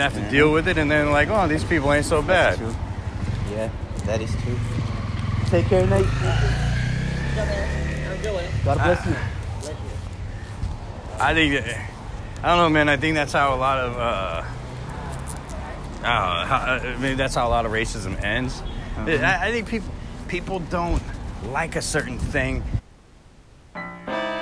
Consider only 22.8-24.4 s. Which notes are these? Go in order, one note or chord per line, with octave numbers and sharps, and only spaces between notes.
A#1 B6
C#2 D#4 E4 C5 D5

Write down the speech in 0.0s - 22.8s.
have to deal with it, and then like, oh, these people ain't so bad. Yeah, that is true. Take care, Nate. I'm doing it. God bless you. I think, that- I don't know, man. I think that's how a lot of, uh, uh, how, uh, maybe that's how a lot of racism ends. I, I think people people don't like a certain thing